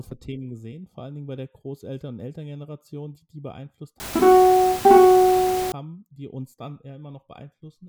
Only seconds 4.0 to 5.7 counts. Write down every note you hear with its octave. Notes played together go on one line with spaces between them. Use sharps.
E4
F#4
G4
F#4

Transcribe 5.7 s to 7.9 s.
haben, die uns dann eher immer noch beeinflussen